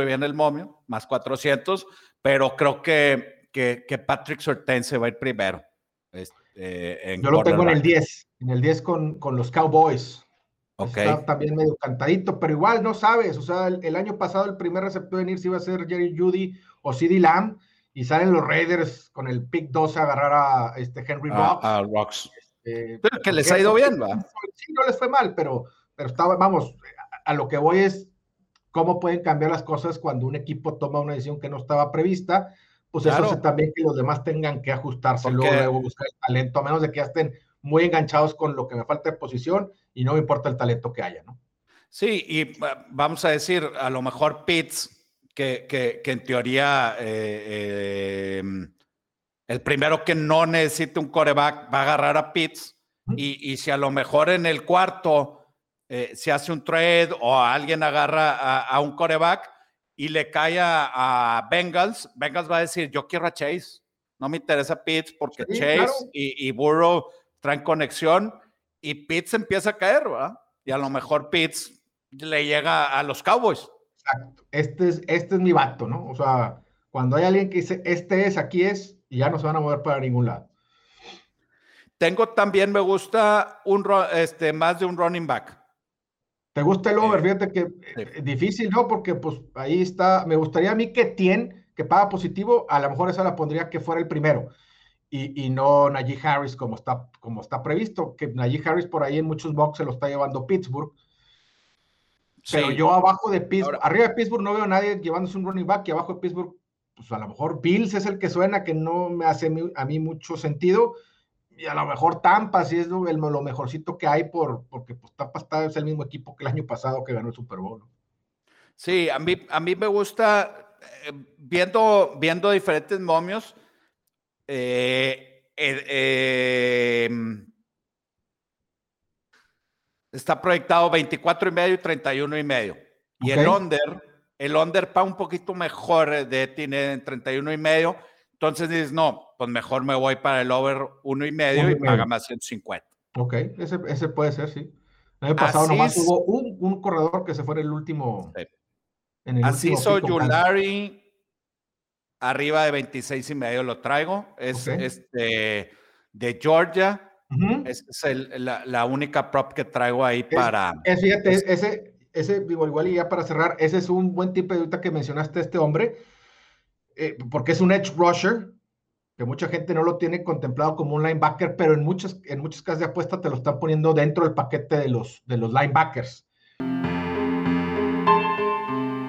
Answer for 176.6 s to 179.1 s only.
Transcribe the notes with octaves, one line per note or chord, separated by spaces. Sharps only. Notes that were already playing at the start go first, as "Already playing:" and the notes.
Already playing: C3 F3
F2
G#3
F2
G#3
G#3 A5 C6
G#3
C3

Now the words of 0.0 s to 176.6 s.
bien el momio, más 400, pero creo que, que, que Patrick Surtain se va a ir primero. Este, Yo lo tengo en el 10, en el 10 con, con los Cowboys. Está también medio cantadito, pero igual no sabes. O sea, el, año pasado el primer receptor en si iba a ser Jerry Judy o CD Lamb y salen los Raiders con el pick 12 a agarrar a este Henry Rocks. A, Rocks. Este, pero que les ha ido bien, ¿va? Sí, no les fue mal, pero, pero estaba, vamos, a, lo que voy es cómo pueden cambiar las cosas cuando un equipo toma una decisión que no estaba prevista. Pues eso hace también que los demás tengan que ajustarse luego, buscar el talento, a menos de que ya estén muy enganchados con lo que me falta de posición y no me importa el talento que haya, ¿no? Sí, y vamos a decir, a lo mejor Pitts, que, que, en teoría eh, eh, el primero que no necesite un coreback va a agarrar a Pitts, y, y, si a lo mejor en el cuarto eh, se hace un trade o alguien agarra a, un coreback y le cae a, Bengals, Bengals va a decir, yo quiero a Chase, no me interesa Pitts porque Chase y, y Burrow traen conexión y Pitts empieza a caer, ¿verdad? Y a lo mejor Pitts le llega a los Cowboys. Exacto. Este es, este es mi vato, ¿no? O sea, cuando hay alguien que dice, este es, aquí es, y ya no se van a mover para ningún lado. Tengo también, me gusta un, este, más de un running back. ¿Te gusta el over? Fíjate que eh, difícil, ¿no? Porque pues ahí está, me gustaría a mí que Tien, que paga positivo, a lo mejor esa la pondría que fuera el primero y, no Najee Harris como está, como está previsto, que Najee Harris por ahí en muchos boxes se lo está llevando Pittsburgh. Pero yo abajo de Pittsburgh, arriba de Pittsburgh no veo a nadie llevándose un running back y abajo de Pittsburgh, pues a lo mejor Bills es el que suena que no me hace a mí mucho sentido. Y a lo mejor Tampa sí es lo, lo mejorcito que hay por, porque pues Tampa está, es el mismo equipo que el año pasado que ganó el Super Bowl. Sí, a mí, a mí me gusta, eh, viendo, viendo diferentes momios, eh, eh, em, está proyectado 24 y medio y 31 y medio. Y el under, el under para un poquito mejor de tiene 31 y medio. Entonces dices, no, pues mejor me voy para el over 1 y medio y, paga más 150. Ok, ese, ese puede ser, sí. El año pasado nomás hubo un, un, corredor que se fue en el último. En el Así soy Yulari arriba de 26 y medio lo traigo. Es este de Georgia. Es la, única prop que traigo ahí para. Es, fíjate, ese, ese, igual y ya para cerrar, ese es un buen tipo de ahorita que mencionaste este hombre, eh, porque es un edge rusher, que mucha gente no lo tiene contemplado como un linebacker, pero en muchas, en muchas casas de apuesta te lo están poniendo dentro del paquete de los, de los linebackers.